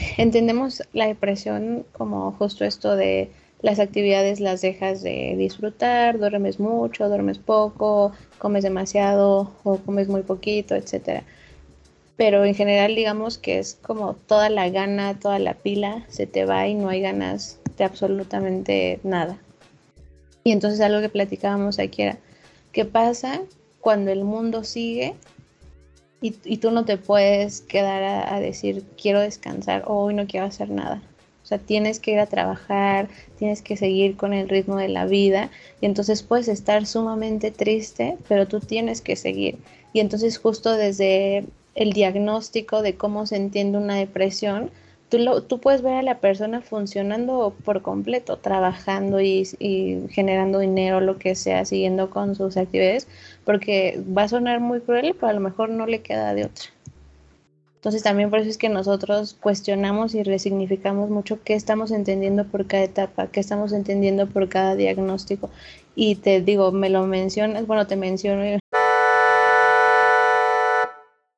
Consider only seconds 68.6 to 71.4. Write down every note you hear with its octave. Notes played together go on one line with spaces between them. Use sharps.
A4 B4 D5 F#5